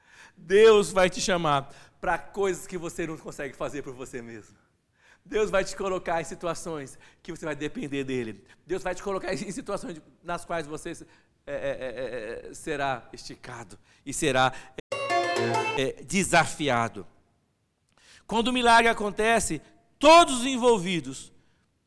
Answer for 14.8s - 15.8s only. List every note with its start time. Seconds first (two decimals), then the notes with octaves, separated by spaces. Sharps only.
14.92 C#5
15.10 F4
15.23 C5
15.36 A#2
15.54 A4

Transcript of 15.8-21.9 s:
desafiado. Quando o milagre acontece, todos os envolvidos,